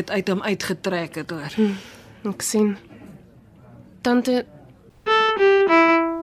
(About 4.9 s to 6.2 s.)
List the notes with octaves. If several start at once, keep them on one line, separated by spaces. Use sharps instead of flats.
A4
G4
E4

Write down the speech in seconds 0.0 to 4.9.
het uit hom uitgetrek het hoor. Ek sien. Tante